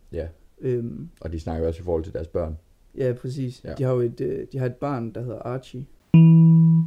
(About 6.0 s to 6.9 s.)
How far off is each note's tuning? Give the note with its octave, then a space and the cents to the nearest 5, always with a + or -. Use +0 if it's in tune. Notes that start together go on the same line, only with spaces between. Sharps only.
E3 -15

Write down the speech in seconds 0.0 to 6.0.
ja. Øhm, Og de snakker også i forhold til deres børn. ja, præcis. Ja. De har jo et, øh, de har et barn, der hedder Archie,